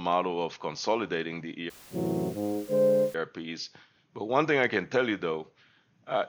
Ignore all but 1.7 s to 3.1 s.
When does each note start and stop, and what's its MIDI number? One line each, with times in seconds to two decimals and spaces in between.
1.93 2.29 42
1.93 2.29 45
1.93 2.29 48
1.93 2.29 52
1.93 2.29 54
2.34 2.61 44
2.69 3.05 50
2.69 3.05 56
2.69 3.05 72